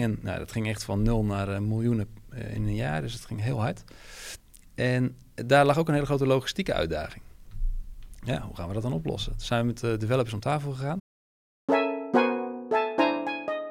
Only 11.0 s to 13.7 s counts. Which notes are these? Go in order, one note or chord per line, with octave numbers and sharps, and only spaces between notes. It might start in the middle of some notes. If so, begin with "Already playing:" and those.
C#4 A4 A#4 E5 G#5
B3 F#4 A#4 C5 F#5 G#5
A4 E5 G#5 A5
D4 E4 C5 G#5 A#5
G#5
D#5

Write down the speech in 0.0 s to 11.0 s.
En nou, dat ging echt van nul naar miljoenen in een jaar, dus het ging heel hard. En daar lag ook een hele grote logistieke uitdaging. Ja, hoe gaan we dat dan oplossen? Toen zijn we met de developers om tafel gegaan.